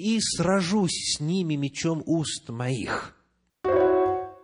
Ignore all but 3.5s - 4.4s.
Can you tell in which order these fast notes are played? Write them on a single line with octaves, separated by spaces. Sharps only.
F#4 C5 E4 C#5 F#5